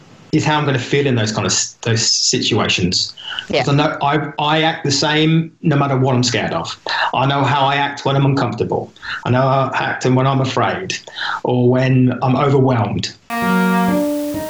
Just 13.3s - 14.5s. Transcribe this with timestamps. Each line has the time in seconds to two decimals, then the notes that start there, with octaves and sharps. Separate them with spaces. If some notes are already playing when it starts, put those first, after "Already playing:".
Already playing: A#3
13.42 F#3
13.88 D4
14.34 D#4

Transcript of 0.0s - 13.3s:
is how I'm going to feel in those kind of those situations. Yeah. I know I, I act the same no matter what I'm scared of. I know how I act when I'm uncomfortable. I know how I act when I'm afraid or when I'm overwhelmed.